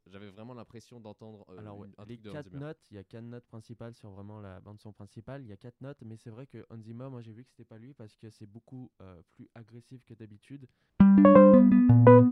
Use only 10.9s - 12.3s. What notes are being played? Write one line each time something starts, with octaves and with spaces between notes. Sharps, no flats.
G3
D4
C#5
G3 C5
B3
B3
A#2
B3 B4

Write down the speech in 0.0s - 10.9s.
J'avais vraiment l'impression d'entendre euh, Alors ouais, une- un les truc de Hans quatre notes, il y a quatre notes principales sur vraiment la bande son principale. Il y a quatre notes, mais c'est vrai que Hans Zimmer, moi j'ai vu que c'était pas lui parce que c'est beaucoup euh, plus agressif que d'habitude